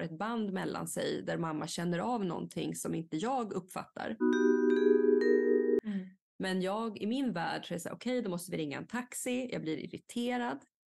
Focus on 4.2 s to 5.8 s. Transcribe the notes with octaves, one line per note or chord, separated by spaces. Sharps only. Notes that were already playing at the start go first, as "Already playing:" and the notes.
Already playing: B3 D#4 F#4
G4
G4
G#4
A#4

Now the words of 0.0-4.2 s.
ett band mellan sig där mamma känner av någonting som inte jag uppfattar.